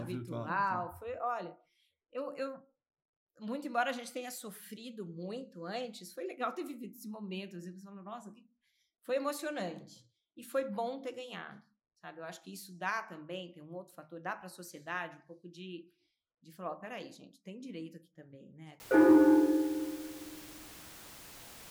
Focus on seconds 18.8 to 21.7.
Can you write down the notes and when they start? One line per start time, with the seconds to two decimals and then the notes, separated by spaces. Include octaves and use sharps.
18.91 D4 D#4 F4 G4 A4 C5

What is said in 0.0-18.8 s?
Virtual, virtual. Foi, olha, eu, eu, muito embora a gente tenha sofrido muito antes, foi legal ter vivido esse momento. Você pensando, nossa, que... foi emocionante. E foi bom ter ganhado, sabe? Eu acho que isso dá também, tem um outro fator, dá para a sociedade um pouco de, de falar, ó, peraí, gente, tem direito aqui também, né?